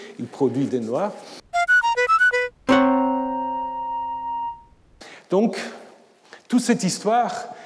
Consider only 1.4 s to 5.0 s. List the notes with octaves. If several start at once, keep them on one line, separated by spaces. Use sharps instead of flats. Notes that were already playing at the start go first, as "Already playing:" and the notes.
F5
F#6
A#5
B4
E6
F#6
B4
C4 C#5 F#5 A#5